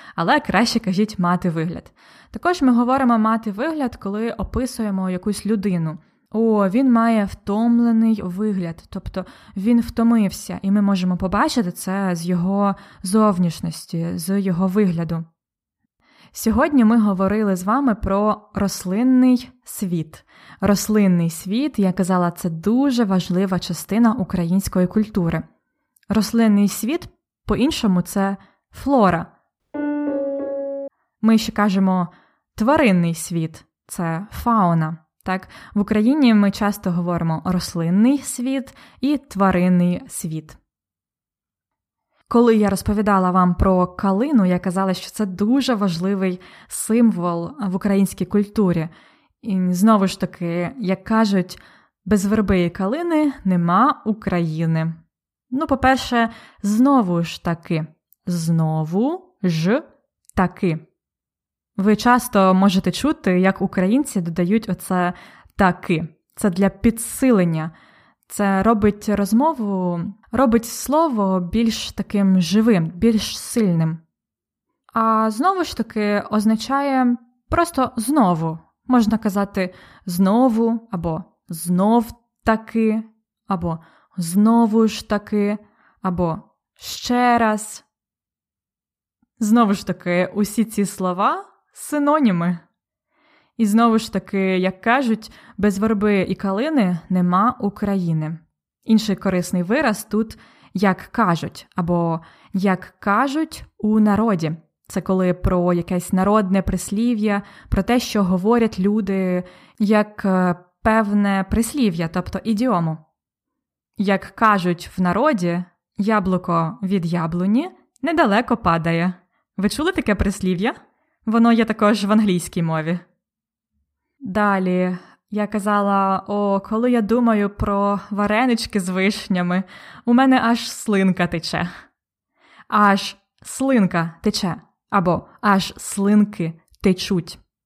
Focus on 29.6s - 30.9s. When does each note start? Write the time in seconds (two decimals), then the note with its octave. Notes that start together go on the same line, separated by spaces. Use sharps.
29.74 D4
30.07 C#4
30.39 C#4